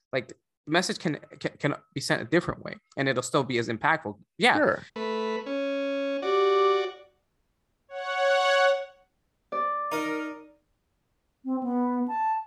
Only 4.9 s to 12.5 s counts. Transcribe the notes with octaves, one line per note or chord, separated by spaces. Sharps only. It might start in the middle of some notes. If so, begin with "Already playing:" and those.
A3 B4
C#4
F#4 G4 D5
C#5 F#5
D5
D#4 A#4 D#5
C4
B3
A5